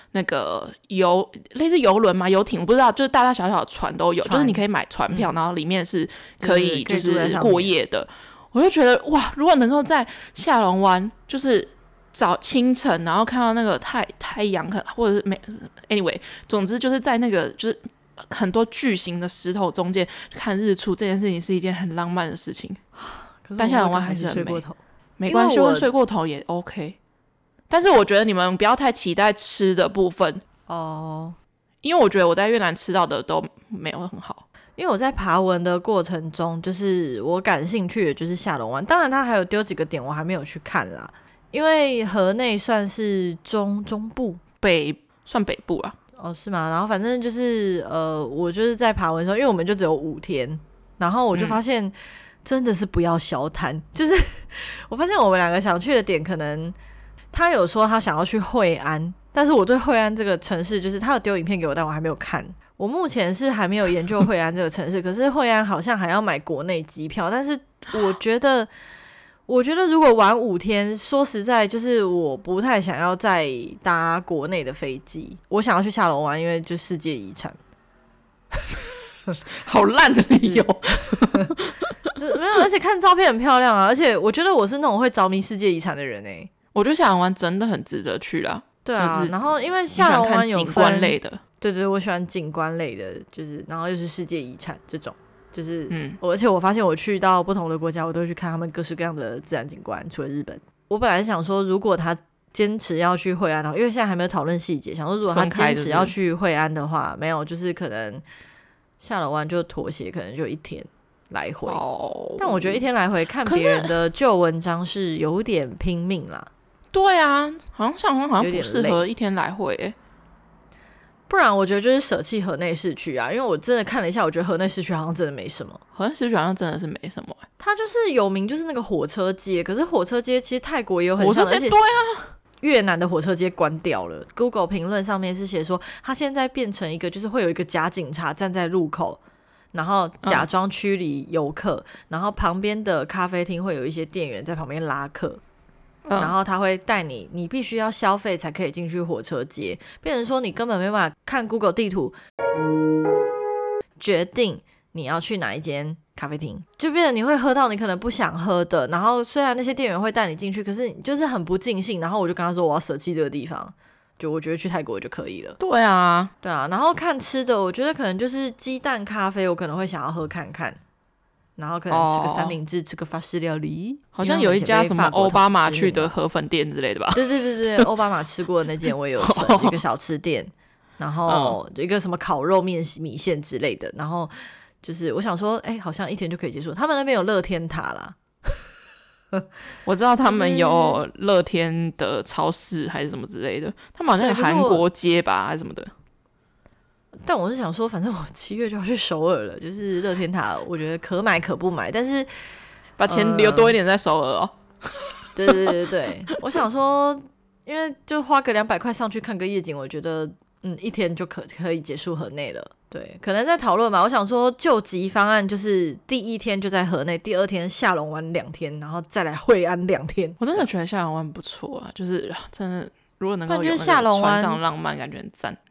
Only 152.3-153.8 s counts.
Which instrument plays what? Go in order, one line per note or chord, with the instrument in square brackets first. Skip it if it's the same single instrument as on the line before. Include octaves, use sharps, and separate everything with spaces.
[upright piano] A#4 C#5
[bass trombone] D#3 [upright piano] A#4
[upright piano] G#4 B4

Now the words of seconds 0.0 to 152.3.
那个游类似游轮嘛，游艇，我不知道，就是大大小小的船都有，就是你可以买船票，嗯、然后里面是可以就是过夜的。我就觉得哇，如果能够在下龙湾，就是早清晨，然后看到那个太太阳，或者是没，anyway，总之就是在那个就是 很多巨型的石头中间看日出，这件事情是一件很浪漫的事情。但下龙湾还是很美。没关系，我睡过头也 OK，但是我觉得你们不要太期待吃的部分哦，因为我觉得我在越南吃到的都没有很好。因为我在爬文的过程中，就是我感兴趣的就是下龙湾，当然它还有丢几个点我还没有去看啦。因为河内算是中中部北，算北部啦，哦是吗？然后反正就是呃，我就是在爬文的时候，因为我们就只有五天，然后我就发现。嗯真的是不要小贪， 就是我发现我们两个想去的点，可能他有说他想要去惠安，但是我对惠安这个城市，就是他有丢影片给我，但我还没有看。我目前是还没有研究惠安这个城市， 可是惠安好像还要买国内机票，但是我觉得，我觉得如果玩五天，说实在，就是我不太想要再搭国内的飞机，我想要去下龙湾，因为就世界遗产。好烂的理由。没有，而且看照片很漂亮啊！而且我觉得我是那种会着迷世界遗产的人诶、欸。我觉得下龙湾真的很值得去啦。对啊，然后因为下龙湾有景观类的，对，对对，我喜欢景观类的，就是然后又是世界遗产这种，就是嗯，而且我发现我去到不同的国家，我都会去看他们各式各样的自然景观。除了日本，我本来想说，如果他坚持要去惠安然后，因为现在还没有讨论细节，想说如果他坚持要去惠安的话，没有，就是可能下龙湾就妥协，可能就一天。来回。哦，但我觉得一天来回看别人的旧文章是有点拼命啦。对啊，好像上好像不适合一天来回、欸。不然我觉得就是舍弃河内市区啊，因为我真的看了一下，我觉得河内市区好像真的没什么。河内市区好像真的是没什么、欸。它就是有名，就是那个火车街。可是火车街其实泰国也有很火车街，对啊，越南的火车街关掉了。Google 评论上面是写说，它现在变成一个，就是会有一个假警察站在路口，然后假装驱离游客，嗯、然后旁边的咖啡厅会有一些店员在旁边拉客。然后他会带你，你必须要消费才可以进去火车街，变成说你根本没办法看 Google 地图